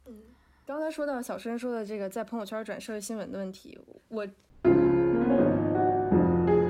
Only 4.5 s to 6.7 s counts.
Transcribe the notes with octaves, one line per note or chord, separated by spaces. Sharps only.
C#2 C#3 F3 F4
A#3
B3
C#4
G#1 G#2 F3 D#4
D#4
F#4
F1 F2 F3
G#4